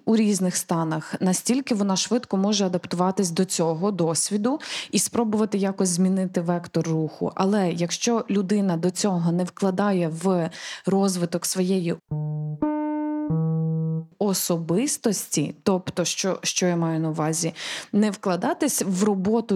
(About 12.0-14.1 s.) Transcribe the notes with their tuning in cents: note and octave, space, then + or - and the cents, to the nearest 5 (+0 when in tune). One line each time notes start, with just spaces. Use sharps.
D#3 -45
D4 +45
E3 -45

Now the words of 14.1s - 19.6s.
особистості, тобто, що, що я маю на увазі, не вкладатись в роботу